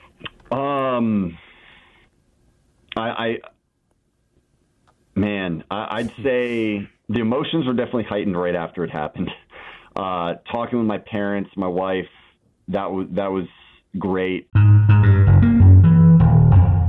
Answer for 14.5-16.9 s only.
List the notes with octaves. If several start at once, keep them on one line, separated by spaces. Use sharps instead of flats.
G#2
G#2
G2
F#1
A#3
F#2
E3
D#1
F2